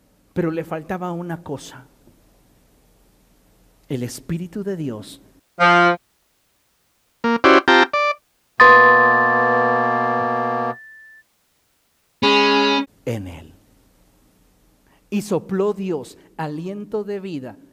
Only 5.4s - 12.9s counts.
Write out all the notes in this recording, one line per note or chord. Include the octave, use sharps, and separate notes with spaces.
F3
A#3
C#4 E4 F#4 G4 C5 D5
C4 F4 G4 G5 A5 A#5
D5
B2 A#3 B4 C6 D#6 A6
G#3 C#4 B5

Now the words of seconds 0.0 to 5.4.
pero le faltaba una cosa, el Espíritu de Dios